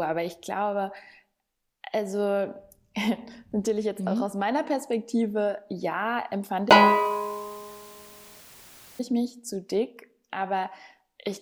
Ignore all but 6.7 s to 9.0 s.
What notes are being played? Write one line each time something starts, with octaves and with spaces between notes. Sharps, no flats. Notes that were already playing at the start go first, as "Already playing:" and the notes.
G#3 B5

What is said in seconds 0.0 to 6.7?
Aber ich glaube, also natürlich jetzt mhm. auch aus meiner Perspektive, ja, empfand